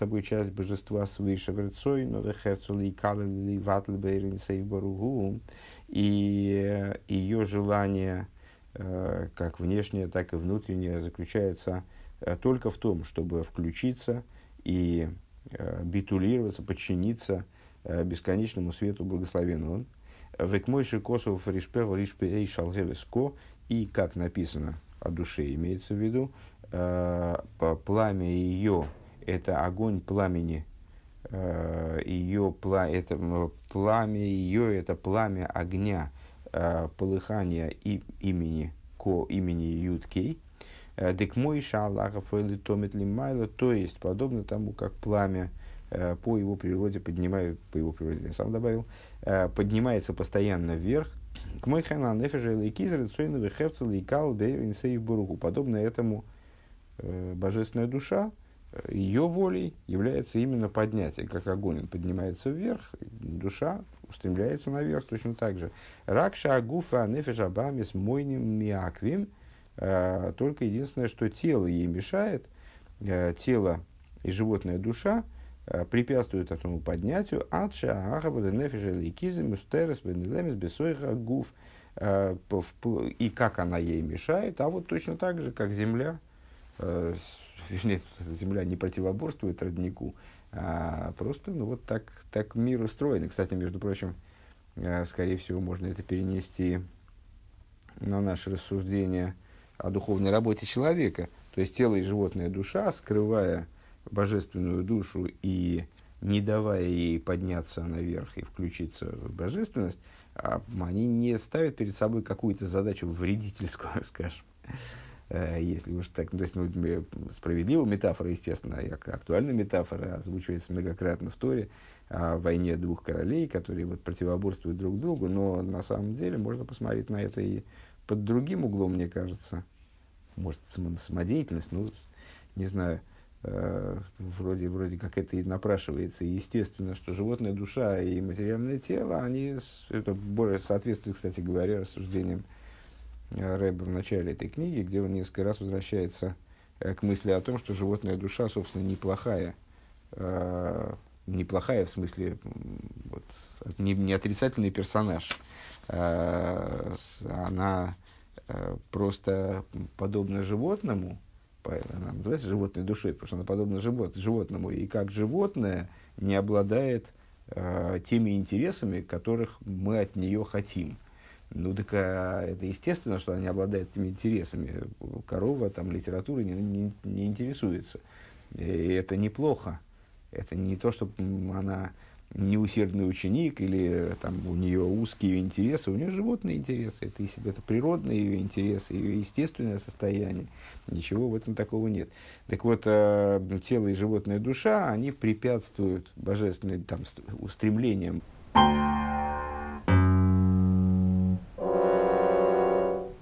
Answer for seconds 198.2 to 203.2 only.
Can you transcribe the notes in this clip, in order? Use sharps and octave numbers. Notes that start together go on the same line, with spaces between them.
D2 G5 A#5 C6 G6 G7
F#2
F#2 F3 G3 F#4 B4 C#5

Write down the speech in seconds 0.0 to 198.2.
собой часть божества свыше но вехецули калили ватлбейрин и ее желание, э, как внешнее, так и внутреннее, заключается только в том, чтобы включиться и битулироваться, подчиниться Э, бесконечному свету благословен он. Векмойши косов ришпев ришпей шалгелеско. И, как написано о душе, имеется в виду, э, пламя ее– это огонь пламени, э, ее пла, это, пламя ее– это пламя огня, полыхания и, имени, ко имени Юткей, Дек мой шалахов или томит лимайла, то есть подобно тому, как пламя Э, по его природе поднимает, по его природе я сам добавил, э, поднимается постоянно вверх. К мой хана нефежа или кизер, цойновый хевцел и кал бейринсей буруку. Подобно этому э, божественная душа, ее волей является именно поднятие, как огонь он поднимается вверх, душа устремляется наверх точно так же. Ракша агуфа нефежа бамис мойним миаквим, только единственное, что тело ей мешает, тело и животная душа– Э, препятствует этому поднятию, адша ахабада нефиша ликизы мустерес бенелемис бесойха гуф, э, и как она ей мешает, а вот точно так же, как земля, э, вернее, земля не противоборствует роднику, А просто, ну, вот так, так мир устроен. И, кстати, между прочим, э, скорее всего, можно это перенести на наше рассуждение о духовной работе человека. То есть тело и животная душа, скрывая божественную душу и не давая ей подняться наверх и включиться в божественность, они не ставят перед собой какую-то задачу вредительскую, скажем. Э, если уж так, то есть ну, справедливая метафора, естественно, и актуальная метафора озвучивается многократно в Торе о войне двух королей, которые вот противоборствуют друг другу, но на самом деле можно посмотреть на это и под другим углом, мне кажется. Может, самодеятельность, ну, не знаю, вроде, вроде как это и напрашивается. Естественно, что животная душа и материальное тело, они, это более соответствуют, кстати говоря, рассуждениям э, Рэба в начале этой книги, где он несколько раз возвращается э, к мысли о том, что животная душа, собственно, неплохая. Э, неплохая в смысле, вот, не, не отрицательный персонаж, Э, она э, просто подобна животному, она называется животной душой, потому что она подобна живот, животному, и как животное не обладает э, теми интересами, которых мы от нее хотим. Ну, так а, это естественно, что она не обладает этими интересами. Корова там литературой не, не, не интересуется. И это неплохо. Это не то, что она неусердный ученик или там, у нее узкие интересы, у нее животные интересы, это, это природные ее интересы, ее естественное состояние, ничего в этом такого нет. Так вот, э, тело и животная душа, они препятствуют божественной, там, устремлениям